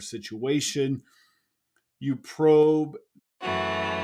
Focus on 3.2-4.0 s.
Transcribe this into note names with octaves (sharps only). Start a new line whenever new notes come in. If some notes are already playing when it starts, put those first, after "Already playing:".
F#2 E3 A3 F#4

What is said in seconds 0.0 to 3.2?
situation. You probe